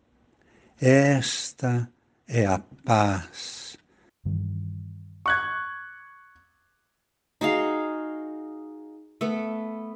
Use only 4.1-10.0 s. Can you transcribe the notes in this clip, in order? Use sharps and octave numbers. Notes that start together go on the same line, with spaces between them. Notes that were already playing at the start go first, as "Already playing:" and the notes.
G2 D#3 E3
C#6 F#6 G#6
D#4 F#4 G#4 F5
A3 B3